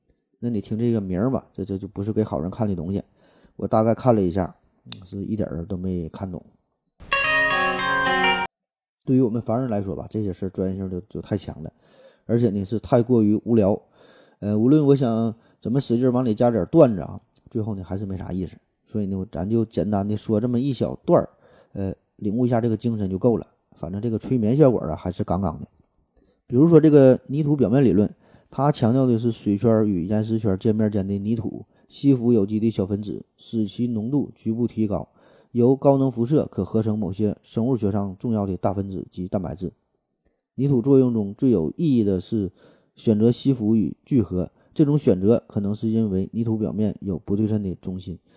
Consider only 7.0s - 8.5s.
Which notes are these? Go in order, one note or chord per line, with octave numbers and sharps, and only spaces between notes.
C#5
C#3 D#5
F#3 C4 C#5
C#3 C5
F#3 C4
A#4